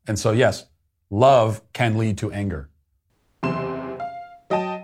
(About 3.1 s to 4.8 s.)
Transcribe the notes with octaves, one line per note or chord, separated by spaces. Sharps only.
F#1 E2 C3 C6 E7
F5
F#3 D#5 G5 A5 D#7